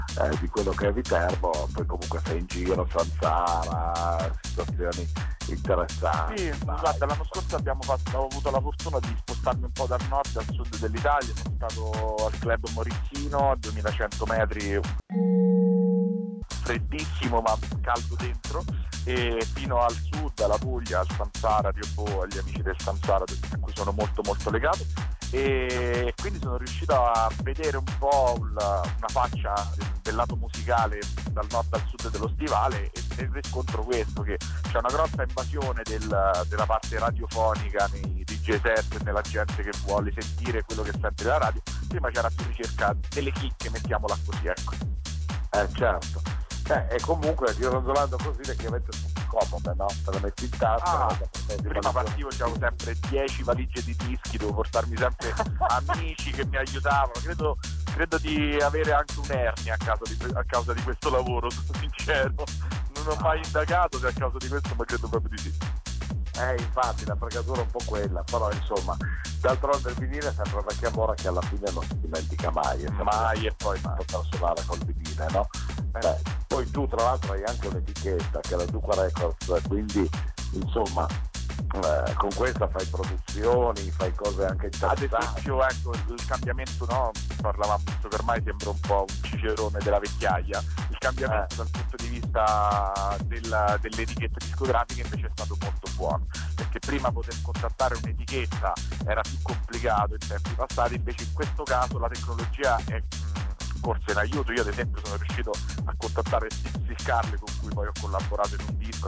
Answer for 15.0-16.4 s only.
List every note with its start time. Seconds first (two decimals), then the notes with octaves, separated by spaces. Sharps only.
15.10 F#3 G#3 A#4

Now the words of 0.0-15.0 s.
eh, di quello che è Viterbo, poi comunque sei in giro, Zanzara, situazioni interessanti. Sì, guarda, l'anno scorso abbiamo fatto, avuto la fortuna di spostarmi un po' dal nord al sud dell'Italia, sono stato al club Morizzino a 2100 metri,